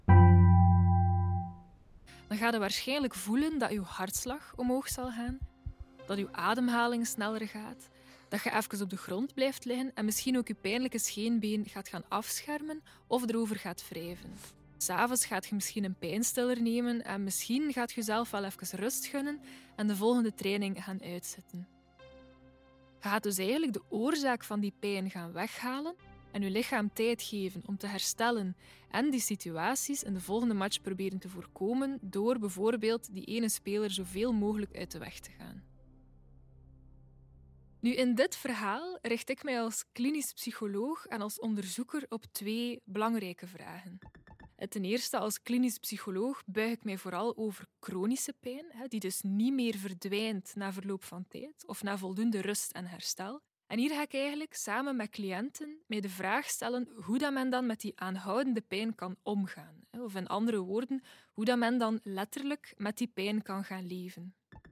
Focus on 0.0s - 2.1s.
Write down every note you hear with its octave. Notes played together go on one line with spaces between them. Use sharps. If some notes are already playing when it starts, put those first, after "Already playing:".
F#2 F3 G5 B5